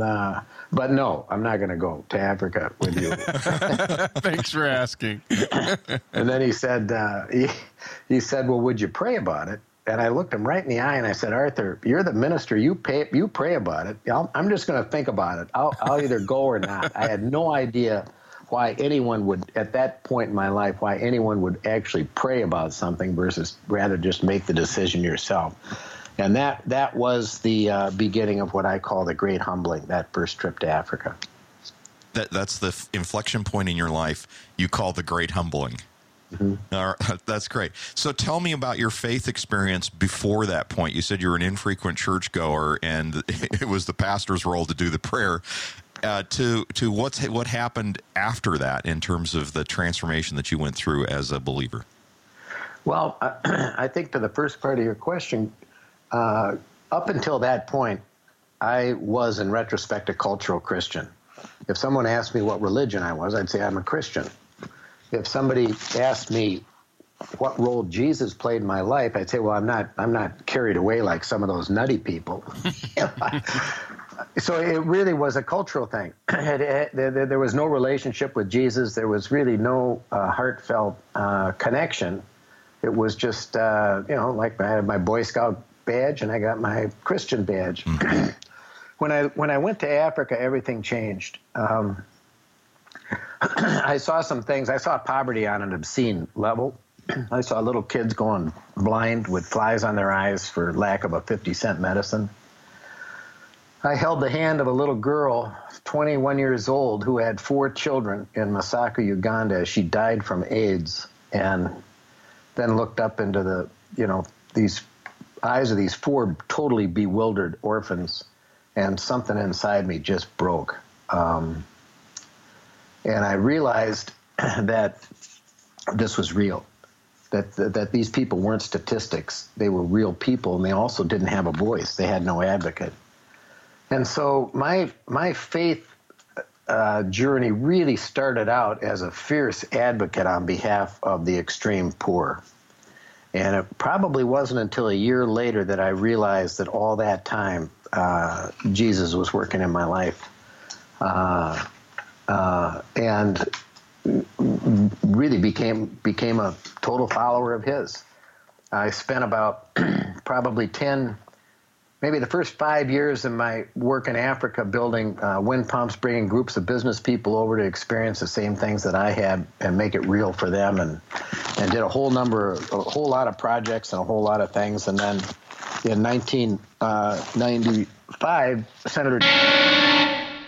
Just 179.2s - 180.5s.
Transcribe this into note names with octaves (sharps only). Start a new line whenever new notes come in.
C#4 D4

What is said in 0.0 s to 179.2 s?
uh, but no, I'm not going to go to Africa with you. Thanks for asking. and then he said, uh, he, he said, "Well, would you pray about it?" And I looked him right in the eye and I said, "Arthur, you're the minister. You pay, you pray about it. i am just going to think about it. I'll, I'll either go or not." I had no idea why anyone would, at that point in my life, why anyone would actually pray about something versus rather just make the decision yourself. And that that was the uh, beginning of what I call the great humbling. That first trip to Africa. That that's the f- inflection point in your life. You call the great humbling. Mm-hmm. that's great. So tell me about your faith experience before that point. You said you were an infrequent churchgoer, and it was the pastor's role to do the prayer. Uh, to to what's what happened after that in terms of the transformation that you went through as a believer. Well, I think to the first part of your question, uh, up until that point, I was, in retrospect, a cultural Christian. If someone asked me what religion I was, I'd say I'm a Christian. If somebody asked me what role Jesus played in my life, I'd say, well, I'm not, I'm not carried away like some of those nutty people. so it really was a cultural thing. It, it, there, there, was no relationship with Jesus. There was really no uh, heartfelt uh, connection. It was just, uh, you know, like I had my Boy Scout badge and I got my Christian badge. Mm-hmm. when I when I went to Africa, everything changed. Um, I saw some things. I saw poverty on an obscene level. I saw little kids going blind with flies on their eyes for lack of a 50 cent medicine. I held the hand of a little girl, 21 years old, who had four children in Masaka, Uganda. She died from AIDS, and then looked up into the, you know, these eyes of these four totally bewildered orphans, and something inside me just broke. Um, and I realized that this was real. That, that, that these people weren't statistics; they were real people, and they also didn't have a voice. They had no advocate. And so my my faith uh, journey really started out as a fierce advocate on behalf of the extreme poor. And it probably wasn't until a year later that I realized that all that time uh, Jesus was working in my life. Uh, uh, and really became became a total follower of his. I spent about probably 10 maybe the first five years of my work in Africa building uh, wind pumps, bringing groups of business people over to experience the same things that I had and make it real for them, and and did a whole number, of, a whole lot of projects and a whole lot of things, and then in 1995, Senator